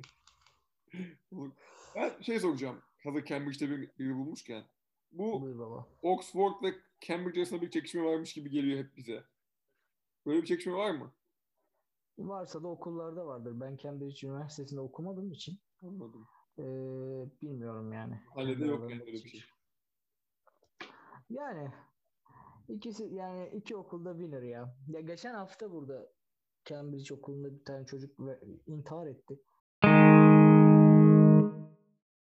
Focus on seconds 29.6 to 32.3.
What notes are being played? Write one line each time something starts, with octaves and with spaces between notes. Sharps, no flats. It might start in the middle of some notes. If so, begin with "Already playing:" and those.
D#3 G#3